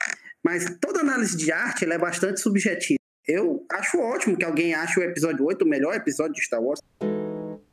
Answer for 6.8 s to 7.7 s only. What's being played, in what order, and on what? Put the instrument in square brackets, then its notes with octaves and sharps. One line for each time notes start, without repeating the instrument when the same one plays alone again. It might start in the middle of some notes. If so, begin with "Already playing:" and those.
[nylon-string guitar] E3 G#3 D#4 F#4 A4 D#5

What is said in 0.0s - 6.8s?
Mas toda análise de arte é bastante subjetiva. Eu acho ótimo que alguém ache o episódio 8 o melhor episódio de Star Wars